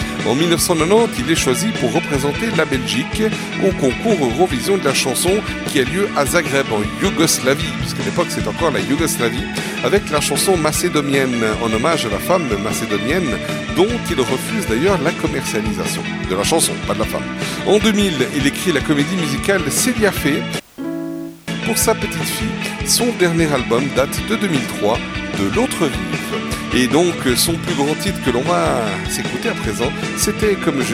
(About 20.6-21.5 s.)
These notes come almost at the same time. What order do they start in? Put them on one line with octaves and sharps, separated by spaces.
C#4 E3 E4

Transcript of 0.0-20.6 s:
En 1990, il est choisi pour représenter la Belgique au concours Eurovision de la chanson qui a lieu à Zagreb en Yougoslavie, puisqu'à l'époque c'est encore la Yougoslavie, avec la chanson macédonienne en hommage à la femme macédonienne dont il refuse d'ailleurs la commercialisation de la chanson, pas de la femme. En 2000, il écrit la comédie musicale Célia Fée